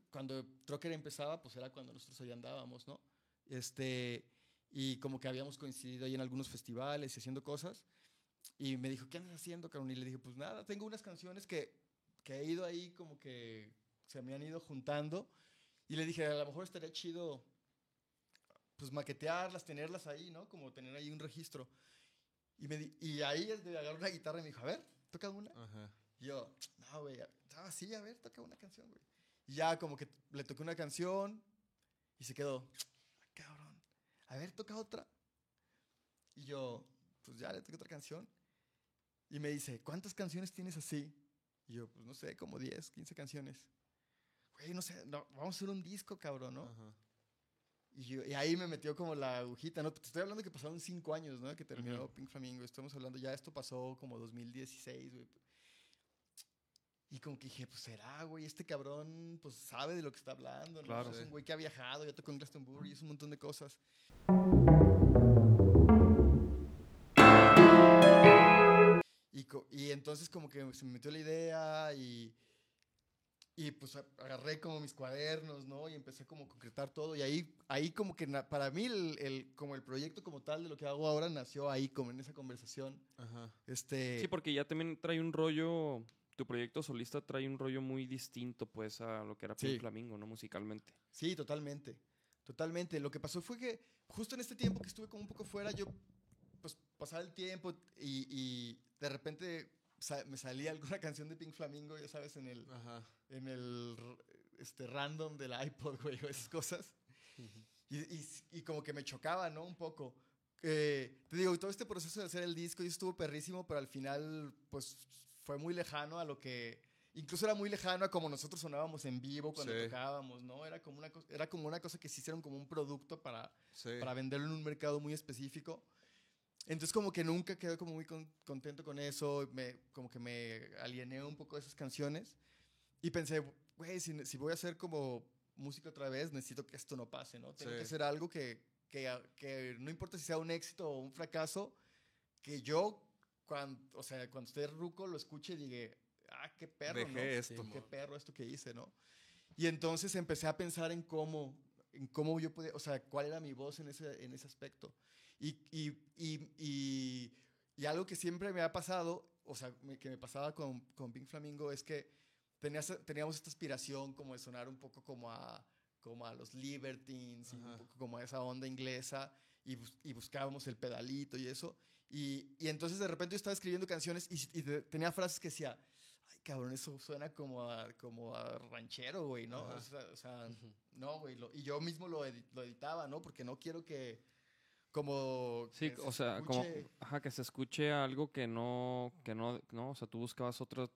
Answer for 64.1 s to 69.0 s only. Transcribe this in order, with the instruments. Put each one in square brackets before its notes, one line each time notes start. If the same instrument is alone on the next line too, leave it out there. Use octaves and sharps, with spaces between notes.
[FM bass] F#3
C2
D#3
F#2
B1
A#2
A2
F#2
D#2
A3
F2
C#2
[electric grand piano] C#2 A2 [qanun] D4 C5 [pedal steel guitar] E5
[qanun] F3 [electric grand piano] G#3 E4
[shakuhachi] D5 [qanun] G#5
[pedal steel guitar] F3 B4 E5 [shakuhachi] G#4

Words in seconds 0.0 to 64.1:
Cuando Trocker empezaba, pues, era cuando nosotros ahí andábamos, ¿no? Este, y como que habíamos coincidido ahí en algunos festivales y haciendo cosas. Y me dijo, ¿qué andas haciendo, cabrón? Y le dije, pues nada, tengo unas canciones que, que he ido ahí como que se me han ido juntando. Y le dije, a lo mejor estaría chido, pues maquetearlas, tenerlas ahí, ¿no? Como tener ahí un registro. Y, me di- y ahí agarrar una guitarra y me dijo, a ver, toca una. Ajá. Y yo, no, güey, ah, sí, a ver, toca una canción, güey. Y ya como que le toqué una canción y se quedó, "Ah, cabrón, a ver, toca otra. Y yo, pues ya le toqué otra canción. Y me dice, ¿cuántas canciones tienes así? Y yo, pues no sé, como 10, 15 canciones. Güey, no sé, no, vamos a hacer un disco, cabrón, ¿no? Ajá. Y, y ahí me metió como la agujita, ¿no? Te estoy hablando que pasaron cinco años, ¿no? Que terminó Pink Flamingo. Estamos hablando, ya esto pasó como 2016, güey. Y como que dije, pues será, güey, este cabrón, pues sabe de lo que está hablando, ¿no? Claro. es un güey que ha viajado, ya tocó en Glastonbury, es un montón de cosas.